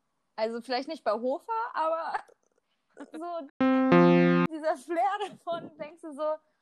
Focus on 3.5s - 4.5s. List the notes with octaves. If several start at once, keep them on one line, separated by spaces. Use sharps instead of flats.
C4
F3